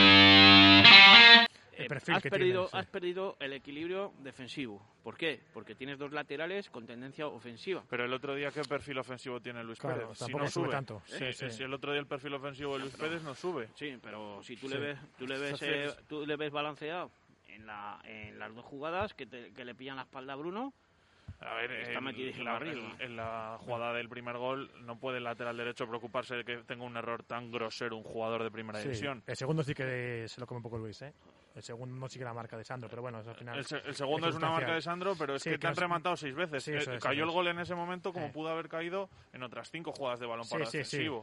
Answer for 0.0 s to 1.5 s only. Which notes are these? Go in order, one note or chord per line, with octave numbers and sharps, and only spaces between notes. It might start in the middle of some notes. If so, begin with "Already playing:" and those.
Already playing: G2
A#3
G3
A#3